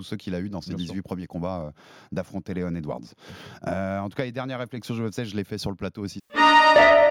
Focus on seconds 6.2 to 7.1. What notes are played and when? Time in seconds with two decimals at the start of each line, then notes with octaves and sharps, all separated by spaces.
6.34 D4 D#5 A#5
6.76 D5 E5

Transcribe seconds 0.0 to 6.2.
ceux qu'il a eu dans ses Bien 18 sûr. premiers combats d'affronter Léon Edwards. En tout cas, les dernières réflexions, je sais, je l'ai fait sur le plateau aussi